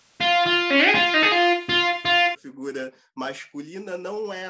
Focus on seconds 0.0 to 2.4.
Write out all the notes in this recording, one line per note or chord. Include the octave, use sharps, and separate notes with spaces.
F4
F4
C#4
G#4
F4
D#4
G#4
F4
F4
F4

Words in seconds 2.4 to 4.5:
figura masculina, não é